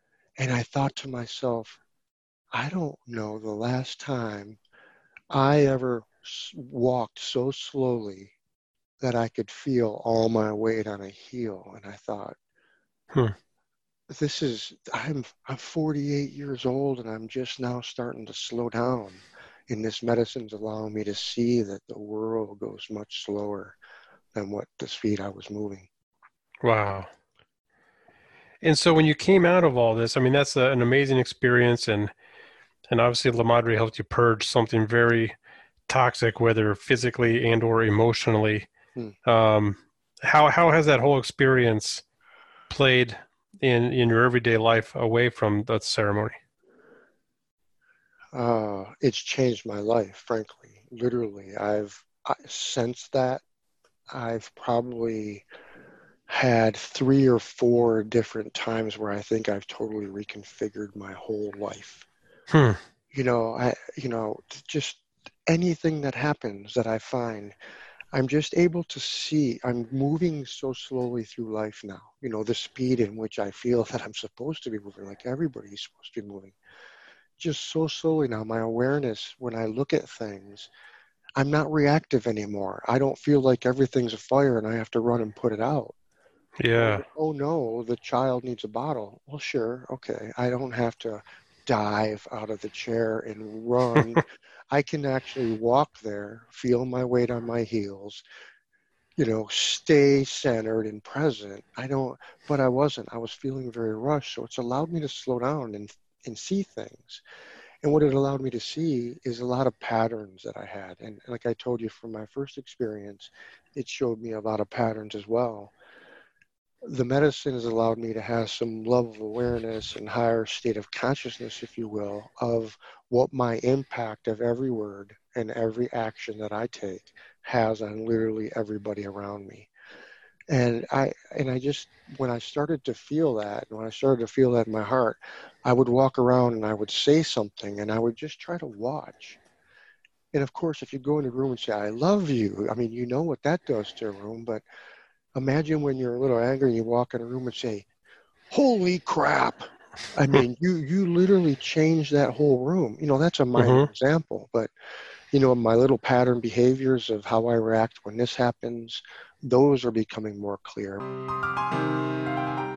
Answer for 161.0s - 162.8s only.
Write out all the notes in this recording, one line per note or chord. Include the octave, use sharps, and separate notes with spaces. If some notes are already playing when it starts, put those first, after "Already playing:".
Already playing: C3 G3 C6 D#6
C6 D#6
D6 F6
G#5 C6
C3 D#3 G3
F5
G5
G#5
G3 G5 A#5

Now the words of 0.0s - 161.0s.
And I thought to myself, I don't know the last time I ever walked so slowly that I could feel all my weight on a heel. And I thought, hmm. this is, I'm, I'm 48 years old and I'm just now starting to slow down. And this medicine's allowing me to see that the world goes much slower than what the speed I was moving. Wow. And so when you came out of all this, I mean, that's a, an amazing experience. And, and obviously La Madre helped you purge something very toxic, whether physically and or emotionally. Hmm. Um, how, how has that whole experience played in, in your everyday life away from that ceremony? Uh, it's changed my life, frankly. Literally, I've I sensed that I've probably had three or four different times where I think I've totally reconfigured my whole life. Hmm. You know, I you know, just anything that happens that I find, I'm just able to see I'm moving so slowly through life now. You know, the speed in which I feel that I'm supposed to be moving, like everybody's supposed to be moving. Just so slowly now. My awareness when I look at things I'm not reactive anymore. I don't feel like everything's a fire and I have to run and put it out. Yeah. Oh no, the child needs a bottle. Well, sure. Okay. I don't have to dive out of the chair and run. I can actually walk there, feel my weight on my heels, you know, stay centered and present. I don't, but I wasn't. I was feeling very rushed. So it's allowed me to slow down and, and see things. And what it allowed me to see is a lot of patterns that I had. And like I told you from my first experience, it showed me a lot of patterns as well. The medicine has allowed me to have some level of awareness and higher state of consciousness, if you will, of what my impact of every word and every action that I take has on literally everybody around me. And i and i just when i started to feel that and when i started to feel that in my heart i would walk around and i would say something and i would just try to watch. And of course if you go in a room and say i love you i mean you know what that does to a room but imagine when you're a little angry and you walk in a room and say holy crap i mean you you literally change that whole room you know that's a minor mm-hmm. example but you know, my little pattern behaviors of how I react when this happens, those are becoming more clear.